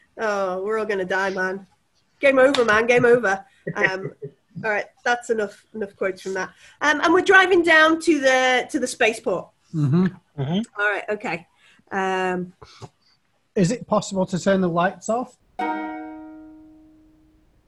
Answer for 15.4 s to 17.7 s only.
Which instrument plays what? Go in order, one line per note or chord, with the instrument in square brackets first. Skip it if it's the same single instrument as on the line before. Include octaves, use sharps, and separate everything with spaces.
[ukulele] D#4 A#4 F#5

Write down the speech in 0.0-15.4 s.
oh, we're all gonna die, man. Game over, man. Game over. Um, all right, that's enough enough quotes from that. Um, and we're driving down to the to the spaceport. hmm All right, okay. Um, Is it possible to turn the lights off?